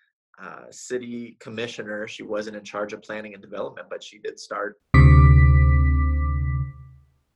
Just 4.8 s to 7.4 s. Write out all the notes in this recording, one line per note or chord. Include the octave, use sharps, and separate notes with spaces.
D2 C3 D6 B6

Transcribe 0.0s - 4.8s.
a city commissioner, she wasn't in charge of planning and development, but she did start